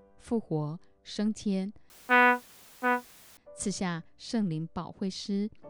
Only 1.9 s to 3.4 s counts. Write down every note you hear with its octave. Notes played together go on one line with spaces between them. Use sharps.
B3
B3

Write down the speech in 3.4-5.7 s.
赐下圣灵保惠师，